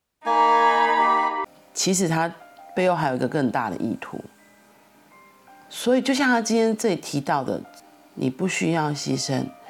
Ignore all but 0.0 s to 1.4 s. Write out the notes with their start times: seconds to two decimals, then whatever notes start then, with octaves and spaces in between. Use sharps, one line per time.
0.26 A#3 D#4 G#5 B5
0.99 G4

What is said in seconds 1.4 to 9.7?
其实他背后还有一个更大的意图，所以就像他今天这里提到的，你不需要牺牲，